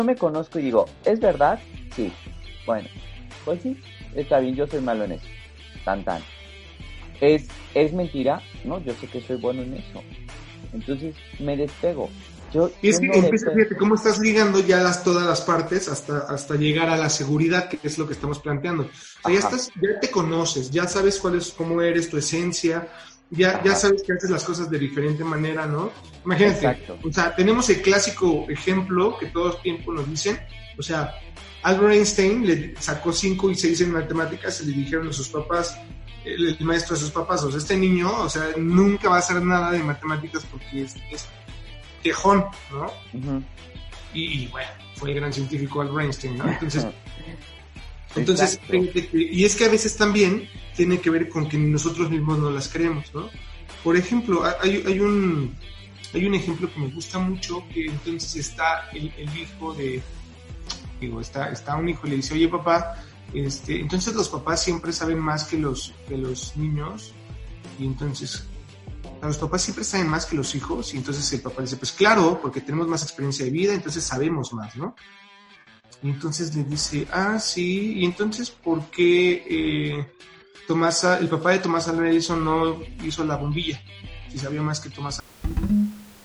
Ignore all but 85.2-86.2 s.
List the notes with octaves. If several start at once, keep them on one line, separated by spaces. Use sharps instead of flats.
E4
C4
E4
F#3
G#3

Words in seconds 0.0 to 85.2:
me conozco y digo, ¿es verdad? Sí. Bueno, pues sí, está bien, yo soy malo en eso. Tan tan. ¿Es, ¿Es mentira? No, yo sé que soy bueno en eso. Entonces me despego. Yo, Y es que empieza, fíjate cómo estás ligando ya las, todas las partes hasta, hasta llegar a la seguridad, que es lo que estamos planteando. O sea, ya, estás, ya te conoces, ya sabes cuál es, cómo eres, tu esencia, ya, ya sabes que haces las cosas de diferente manera, ¿no? Imagínate, Exacto. o sea, tenemos el clásico ejemplo que todo el tiempo nos dicen, o sea, Albert Einstein le sacó 5 y 6 en matemáticas y le dijeron a sus papás, el, el maestro a sus papás, o sea, este niño, o sea, nunca va a hacer nada de matemáticas porque es, es tejón, ¿no? Y, y, bueno, fue el gran científico Albert Einstein, ¿no? Entonces, entonces y es que a veces también tiene que ver con que nosotros mismos no las creemos, ¿no? Por ejemplo, hay, hay un hay un ejemplo que me gusta mucho que entonces está el, el hijo de digo está está un hijo y le dice oye papá este entonces los papás siempre saben más que los que los niños y entonces los papás siempre saben más que los hijos y entonces el papá dice, pues claro, porque tenemos más experiencia de vida, entonces sabemos más, ¿no? Y entonces le dice, ah, sí, y entonces ¿por qué eh, Tomás, el papá de Tomás Alva no hizo la bombilla? Si sabía más que Tomás